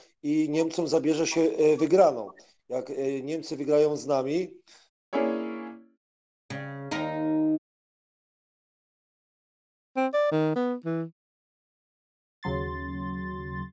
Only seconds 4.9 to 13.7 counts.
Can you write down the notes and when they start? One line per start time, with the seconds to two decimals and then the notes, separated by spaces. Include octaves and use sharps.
5.13 A#3 C#4 D4 E4 G#4 C#5
6.50 C#3
6.91 D#2 D#4 A#4
9.97 C4
10.13 D5
10.31 D#3
10.56 B3
10.85 E3
12.43 D#2 C#3 F#3 C6 A6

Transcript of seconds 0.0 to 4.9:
i Niemcom zabierze się y, wygraną. Jak y, Niemcy wygrają z nami,